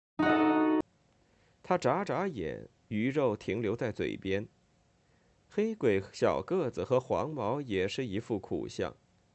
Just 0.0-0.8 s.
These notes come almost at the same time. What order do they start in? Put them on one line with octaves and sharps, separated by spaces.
D#4 F#4 D#5 A4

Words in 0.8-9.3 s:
他眨眨眼，鱼肉停留在嘴边。黑鬼小个子和黄毛也是一副苦相。